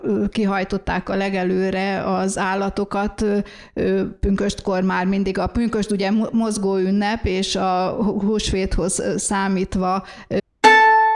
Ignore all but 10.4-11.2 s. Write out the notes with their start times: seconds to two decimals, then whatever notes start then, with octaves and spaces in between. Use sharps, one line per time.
10.64 A4 A5